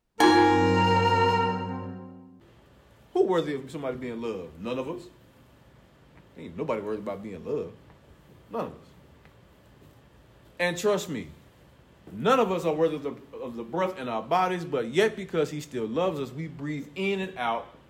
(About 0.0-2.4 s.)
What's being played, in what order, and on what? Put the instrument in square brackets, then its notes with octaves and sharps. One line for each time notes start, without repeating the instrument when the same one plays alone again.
[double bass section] G2 F#3 C4 [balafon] D#4 F4 [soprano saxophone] A#4 [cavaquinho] G#5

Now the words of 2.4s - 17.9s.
Worthy of somebody being loved? None of us. Ain't nobody worried about being loved. None of us. And trust me, None of us are worthy of the, of the breath in our bodies, but yet because He still loves us, we breathe in and out